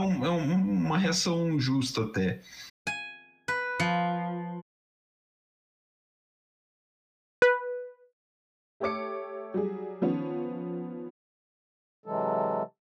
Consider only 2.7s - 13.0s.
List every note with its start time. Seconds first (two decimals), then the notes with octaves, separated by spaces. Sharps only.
2.87 G#5
3.48 B4
3.80 F3
7.42 B4
8.80 A3 G4 A4 C#5 D6 C#7
9.54 F#3 G3 G#4
10.01 D#3 F3 B3 C#4
12.06 C3 E3 F#3 G#3 A4